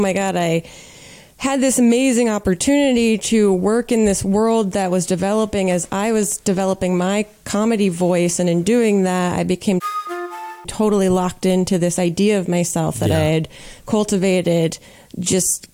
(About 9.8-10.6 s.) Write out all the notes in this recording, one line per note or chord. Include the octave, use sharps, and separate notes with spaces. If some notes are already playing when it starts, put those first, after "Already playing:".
D#6
F4
A5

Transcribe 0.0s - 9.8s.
my God, I had this amazing opportunity to work in this world that was developing as I was developing my comedy voice. And in doing that, I became